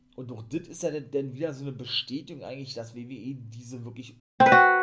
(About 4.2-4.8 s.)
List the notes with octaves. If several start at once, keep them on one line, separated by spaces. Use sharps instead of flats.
C4
B4
F#4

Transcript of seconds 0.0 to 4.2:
Und auch das ist ja dann wieder so eine Bestätigung eigentlich, dass WWE diese wirklich